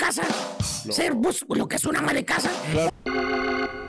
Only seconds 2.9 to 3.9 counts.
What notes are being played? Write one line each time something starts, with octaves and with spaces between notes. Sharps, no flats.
C4 F#4 G#4 F5 F#6